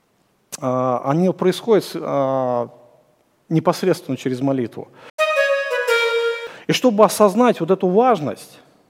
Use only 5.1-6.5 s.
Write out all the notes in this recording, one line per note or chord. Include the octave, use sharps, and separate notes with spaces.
D#5
C#5
B4
A#4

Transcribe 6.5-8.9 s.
И чтобы осознать вот эту важность,